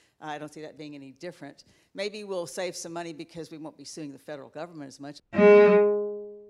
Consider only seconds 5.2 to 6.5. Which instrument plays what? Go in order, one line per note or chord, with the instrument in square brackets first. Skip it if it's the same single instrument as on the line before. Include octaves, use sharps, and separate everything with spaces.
[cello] G#3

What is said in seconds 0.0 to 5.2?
I don't see that being any different. Maybe we'll save some money because we won't be suing the federal government as much,